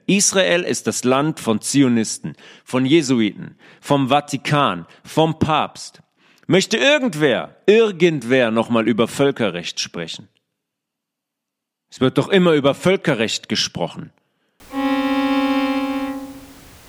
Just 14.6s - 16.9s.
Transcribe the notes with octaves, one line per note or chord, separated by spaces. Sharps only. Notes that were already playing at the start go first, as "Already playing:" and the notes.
C4 C#4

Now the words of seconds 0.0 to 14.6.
Israel ist das Land von Zionisten, von Jesuiten, vom Vatikan, vom Papst. Möchte irgendwer, irgendwer nochmal über Völkerrecht sprechen? Es wird doch immer über Völkerrecht gesprochen.